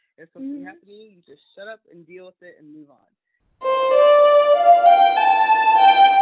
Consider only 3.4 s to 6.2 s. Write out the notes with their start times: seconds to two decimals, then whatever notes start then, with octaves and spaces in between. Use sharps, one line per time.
3.63 C5
3.93 D5
4.56 F5
4.86 G5
5.16 A5
5.78 G5